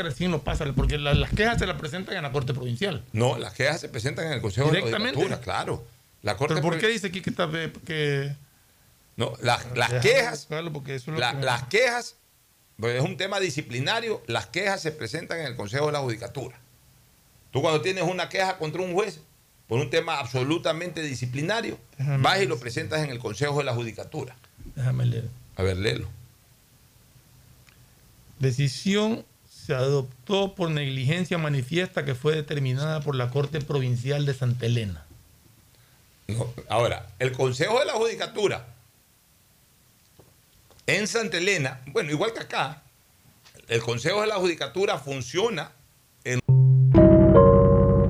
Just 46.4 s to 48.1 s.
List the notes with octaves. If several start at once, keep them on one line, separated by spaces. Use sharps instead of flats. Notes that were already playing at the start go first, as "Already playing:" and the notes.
C3
G1 C2 F#3 E4 D#5
A#4 C#5 C6